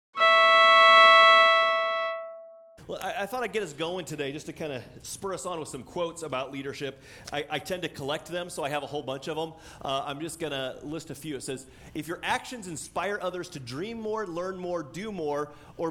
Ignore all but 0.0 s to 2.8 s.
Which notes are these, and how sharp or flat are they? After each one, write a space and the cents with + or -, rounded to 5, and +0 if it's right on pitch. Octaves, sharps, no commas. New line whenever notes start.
E5 +0 C#6 +0